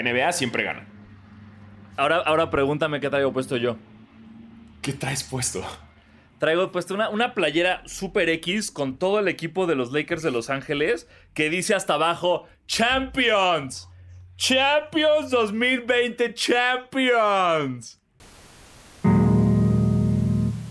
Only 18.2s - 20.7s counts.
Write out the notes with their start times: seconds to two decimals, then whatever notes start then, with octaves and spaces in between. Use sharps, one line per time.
19.04 D#2 A#2 F#3 G#3